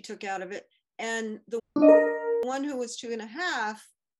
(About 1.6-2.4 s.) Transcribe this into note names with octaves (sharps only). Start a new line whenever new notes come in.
D4
D#5
A#4